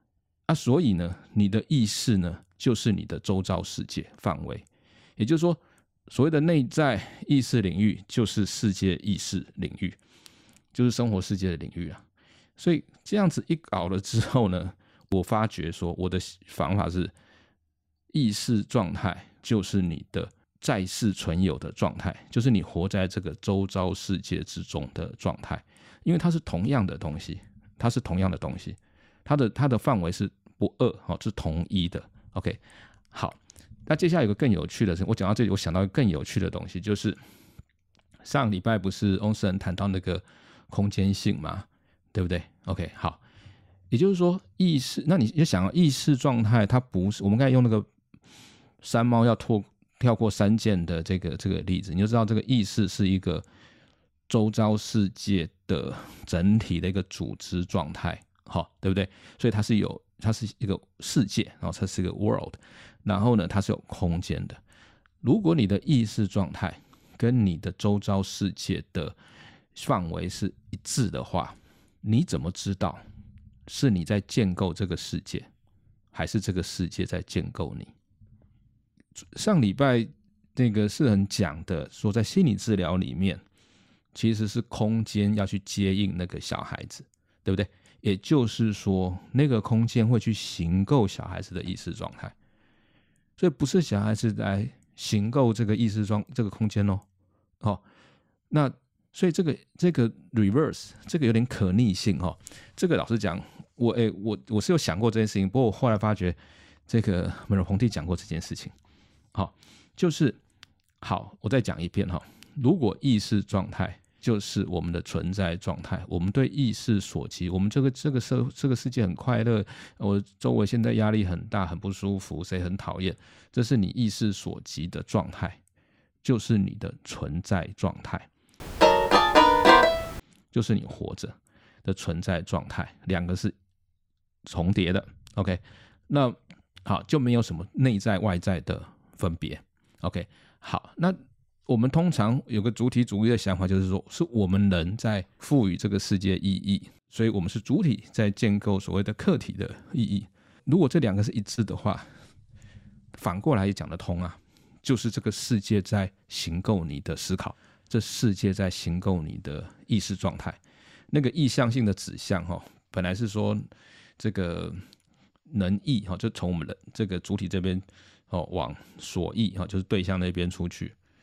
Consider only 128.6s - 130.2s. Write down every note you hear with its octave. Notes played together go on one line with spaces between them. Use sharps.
F#3 A4 A#4 D#5
D4 F4 G#4 D5 A5
D4 D#4 A#4 B4
B3 E4 G4 A#4 C5
E5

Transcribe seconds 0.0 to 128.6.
啊，所以呢，你的意识呢，就是你的周遭世界范围。也就是说，所谓的内在意识领域，就是世界意识领域，就是生活世界的领域啊。所以这样子一搞了之后呢，我发觉说，我的方法是。意识状态就是你的在世存有的状态，就是你活在这个周遭世界之中的状态，因为它是同样的东西，它是同样的东西，它的它的范围是不二，好，是同一的。OK，好，那接下来有个更有趣的是，我讲到这里，我想到一个更有趣的东西，就是上礼拜不是翁士恒谈到那个空间性嘛，对不对？OK，好，也就是说意识，那你就想要意识状态，它不是我们刚才用那个。山猫要脱跳过三件的这个这个例子，你就知道这个意识是一个周遭世界的整体的一个组织状态，好，对不对？所以它是有，它是一个世界，然后它是一个 world，然后呢，它是有空间的。如果你的意识状态跟你的周遭世界的范围是一致的话，你怎么知道是你在建构这个世界，还是这个世界在建构你？上礼拜那个诗人讲的，说在心理治疗里面，其实是空间要去接应那个小孩子，对不对？也就是说，那个空间会去形构小孩子的意识状态，所以不是小孩子来形构这个意识状这个空间哦。好，那 所以这个这个 reverse 这个有点可逆性哦。这个老实讲，我诶我我是有想过这件事情，不过我后来发觉，这个美容皇帝讲过这件事情。好，就是好，我再讲一遍哈。如果意识状态就是我们的存在状态，我们对意识所及，我们这个这个社这个世界很快乐，我周围现在压力很大，很不舒服，谁很讨厌，这是你意识所及的状态，就是你的存在状态，